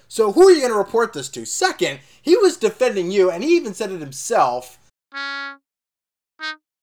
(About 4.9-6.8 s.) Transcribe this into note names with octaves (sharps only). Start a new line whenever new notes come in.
C#4
D#4